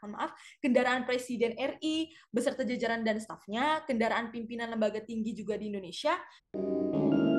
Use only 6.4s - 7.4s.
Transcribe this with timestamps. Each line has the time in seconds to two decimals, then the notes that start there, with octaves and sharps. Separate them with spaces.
6.54 F#2 G3 D#4
6.93 D2 D#3 G#3 C#4 D#4
7.12 G#1 A#3 E4 F6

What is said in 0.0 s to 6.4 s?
mohon maaf, kendaraan Presiden RI beserta jajaran dan stafnya, kendaraan pimpinan lembaga tinggi juga di Indonesia,